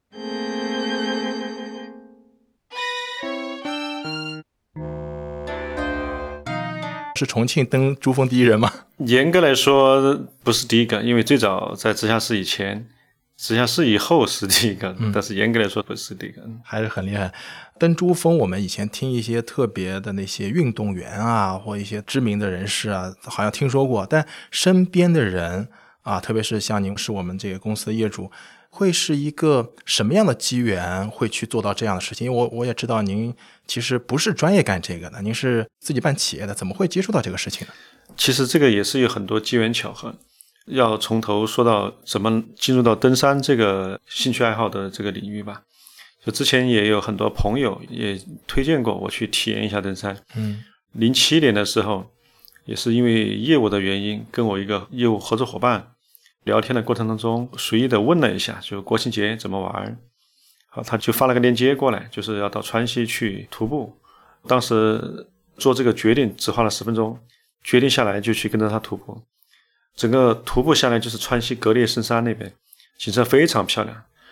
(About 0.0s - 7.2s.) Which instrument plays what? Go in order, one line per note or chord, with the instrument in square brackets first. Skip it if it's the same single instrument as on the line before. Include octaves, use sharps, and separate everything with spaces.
[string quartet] A3 A#3 C4 G#4 G6
[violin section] B4 B5 A#6
[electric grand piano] C4 E4 [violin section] C#5
[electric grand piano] D4 [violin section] G5 E6
[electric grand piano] D#3 [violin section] F6
[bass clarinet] D2 [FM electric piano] D#3
[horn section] C3 E3 [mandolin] D4
[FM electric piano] B1 D4 F5 [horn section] D3 C5 [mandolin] D#5 G5
[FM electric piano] B2 D#3 F3 [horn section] D#4 [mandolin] F5
[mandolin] D4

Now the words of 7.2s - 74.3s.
是重庆登珠峰第一人吗？严格来说不是第一个，因为最早在直辖市以前，直辖市以后是第一个。但是严格来说不是第一个，还是很厉害。登珠峰，我们以前听一些特别的那些运动员啊，或一些知名的人士啊，好像听说过。但身边的人啊，特别是像您是我们这个公司的业主。会是一个什么样的机缘会去做到这样的事情？因为我我也知道您其实不是专业干这个的，您是自己办企业的，怎么会接触到这个事情呢？其实这个也是有很多机缘巧合，要从头说到怎么进入到登山这个兴趣爱好的这个领域吧。就之前也有很多朋友也推荐过我去体验一下登山。嗯，零七年的时候，也是因为业务的原因，跟我一个业务合作伙伴。聊天的过程当中，随意的问了一下，就国庆节怎么玩？好，他就发了个链接过来，就是要到川西去徒步。当时做这个决定只花了十分钟，决定下来就去跟着他徒步。整个徒步下来就是川西格列圣山那边，景色非常漂亮。